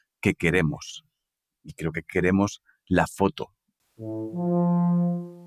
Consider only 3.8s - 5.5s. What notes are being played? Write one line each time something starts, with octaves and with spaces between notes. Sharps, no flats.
A2
F3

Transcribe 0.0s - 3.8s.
que queremos y creo que queremos la foto,